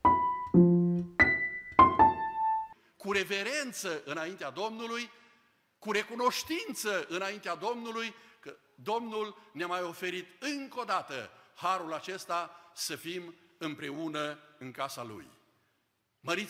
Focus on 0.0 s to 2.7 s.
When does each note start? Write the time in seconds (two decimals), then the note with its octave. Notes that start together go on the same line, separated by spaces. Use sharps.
0.05 B5
0.54 F3
1.20 B6
1.79 C6
1.99 A5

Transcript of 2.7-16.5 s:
cu reverență înaintea Domnului, cu recunoștință înaintea Domnului, că Domnul ne-a mai oferit încă o dată harul acesta să fim împreună în casa Lui. Mărit